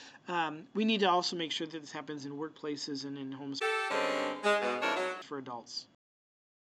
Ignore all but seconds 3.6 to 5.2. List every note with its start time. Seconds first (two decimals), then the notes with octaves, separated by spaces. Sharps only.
3.61 G4 A4
3.90 G2 D3 G#3 C4 C#4
4.44 G#3
4.61 G#2 B2
4.82 F2 G#2 D4 E4 A#4 C#5
4.96 F#3